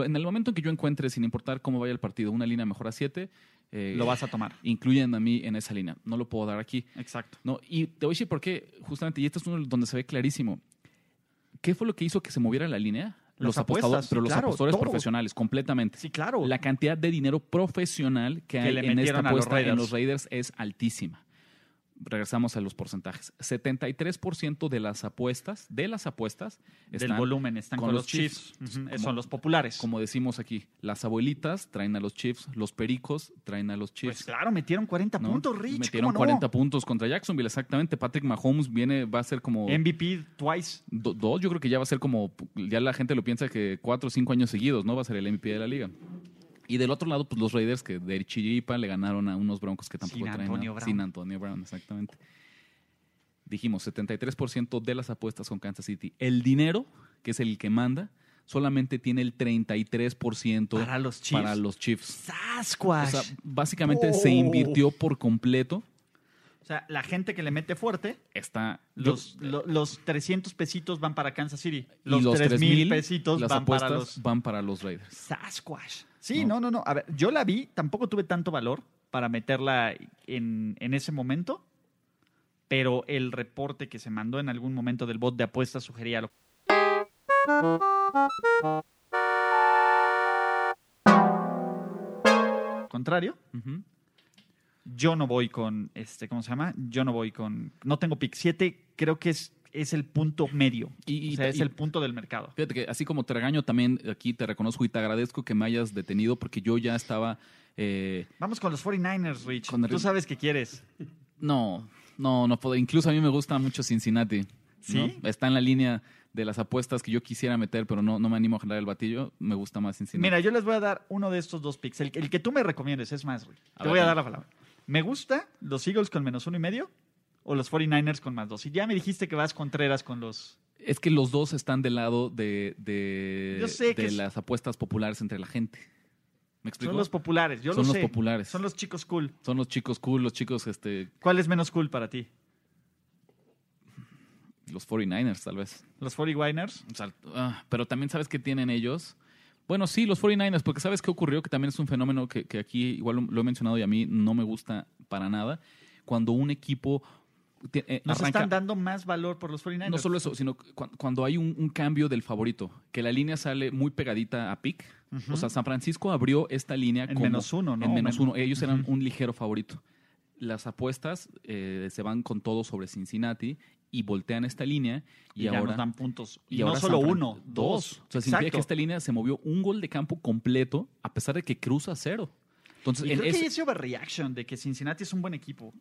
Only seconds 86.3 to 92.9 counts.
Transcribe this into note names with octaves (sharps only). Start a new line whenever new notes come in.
G#3 G4 G#4
C#5
D4
E3
G4
C#4
E6
A#4
D#3
F#4 A#4 D5
A5
G5
F3 G3 G#3 B3 F#4 G4
A3 A#4 C5 C#5 D#5 G#5